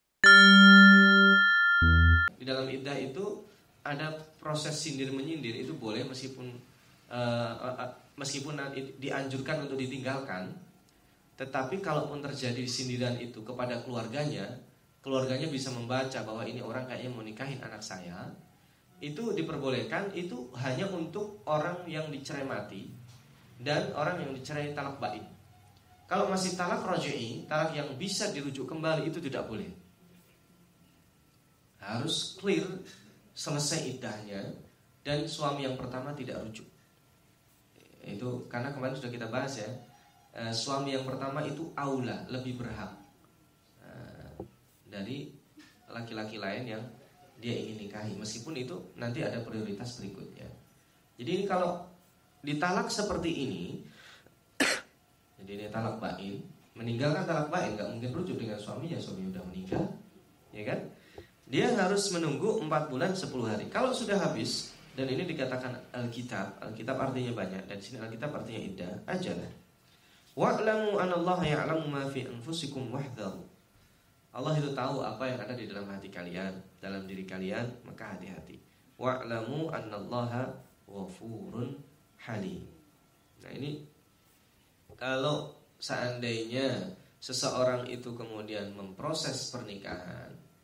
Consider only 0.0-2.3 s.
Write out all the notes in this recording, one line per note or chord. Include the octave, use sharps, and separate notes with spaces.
G3 F6 A6
E2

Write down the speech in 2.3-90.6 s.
Di dalam iddah itu ada proses sindir menyindir itu boleh meskipun uh, uh, meskipun dianjurkan untuk ditinggalkan. Tetapi kalaupun terjadi sindiran itu kepada keluarganya, keluarganya bisa membaca bahwa ini orang kayaknya mau nikahin anak saya, itu diperbolehkan itu hanya untuk orang yang dicerai mati dan orang yang dicerai talak baik. Kalau masih talak roji'i, talak yang bisa dirujuk kembali itu tidak boleh. Harus clear, selesai idahnya, dan suami yang pertama tidak rujuk. Itu karena kemarin sudah kita bahas ya. E, suami yang pertama itu aula, lebih berhak e, dari laki-laki lain yang dia ingin nikahi meskipun itu nanti ada prioritas berikutnya. Jadi ini kalau ditalak seperti ini jadi ini talak bain, meninggalkan talak bain nggak mungkin rujuk dengan suaminya, suami udah meninggal, ya kan? Dia harus menunggu 4 bulan 10 hari. Kalau sudah habis dan ini dikatakan Alkitab, Alkitab artinya banyak dan di sini Alkitab artinya indah, ajalah. Wa'lamu anallaha ya'lamu ma fi anfusikum wahdharu. Allah itu tahu apa yang ada di dalam hati kalian, dalam diri kalian, maka hati-hati. Wa'lamu annallaha ghafurun halim. Nah, ini kalau seandainya seseorang itu kemudian memproses pernikahan